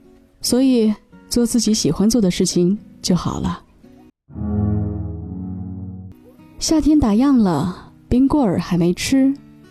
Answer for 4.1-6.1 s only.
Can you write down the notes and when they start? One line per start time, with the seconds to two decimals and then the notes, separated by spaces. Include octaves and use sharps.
4.33 E2 G#2
5.17 F#2 A2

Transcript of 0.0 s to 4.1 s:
所以做自己喜欢做的事情就好了。